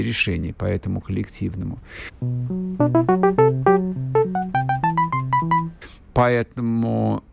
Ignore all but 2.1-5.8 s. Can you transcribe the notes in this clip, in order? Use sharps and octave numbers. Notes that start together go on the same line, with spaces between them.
B2
F#3
B2 D4
E4
F#3 F#4
G4
C3 A4
F#3 G4
C3
A4
F#3
F#5
C3 G5
G5
E3 A5
B5
C3 C6
B5
E3
B5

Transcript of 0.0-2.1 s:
решений по этому коллективному.